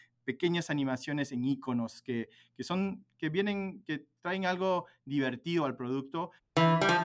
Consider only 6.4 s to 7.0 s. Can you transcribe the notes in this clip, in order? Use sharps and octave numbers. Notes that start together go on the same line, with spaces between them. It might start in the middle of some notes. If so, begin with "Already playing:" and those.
E3
G3
F3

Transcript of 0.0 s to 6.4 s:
pequeñas animaciones en iconos que, que, son, que vienen, que traen algo divertido al producto,